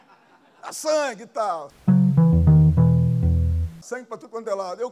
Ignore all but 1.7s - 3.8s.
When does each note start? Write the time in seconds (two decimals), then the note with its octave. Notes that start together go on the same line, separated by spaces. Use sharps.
1.88 C#3 F#3
2.17 E3
2.32 E2
2.47 D#3
2.77 B2 E3
3.23 E2